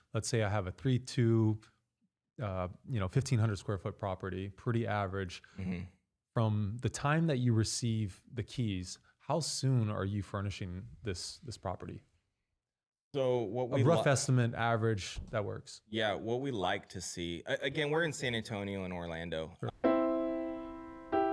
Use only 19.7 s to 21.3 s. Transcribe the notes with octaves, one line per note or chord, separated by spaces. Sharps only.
C4 E4
E4 G4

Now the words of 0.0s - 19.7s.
Let's say I have a three two, uh, you know, fifteen hundred square foot property, pretty average. Mhm. From the time that you receive the keys, how soon are you furnishing this this property? So what we A rough li- estimate, average that works. Yeah, what we like to see again, we're in San Antonio and Orlando. Sure.